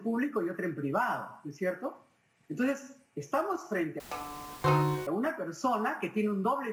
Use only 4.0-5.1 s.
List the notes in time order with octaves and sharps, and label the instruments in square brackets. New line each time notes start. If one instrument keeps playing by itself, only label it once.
[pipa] D3
[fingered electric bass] D3 [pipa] D#4 A4 C5 [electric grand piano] F#4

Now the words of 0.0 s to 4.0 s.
público y otra en privado, ¿no es cierto? Entonces, estamos frente